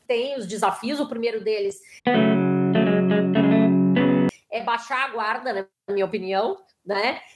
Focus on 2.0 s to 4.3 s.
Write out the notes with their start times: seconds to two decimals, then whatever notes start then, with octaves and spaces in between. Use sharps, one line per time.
2.07 B3
2.14 F#2 C#3 F#3 A3
2.75 F#2 C#3 F#3 A3
2.87 G#3
3.11 G#3
3.35 F#2 C#3 F#3 A3
3.43 G#3
3.51 A3
3.96 F#2 C#3 F#3 B3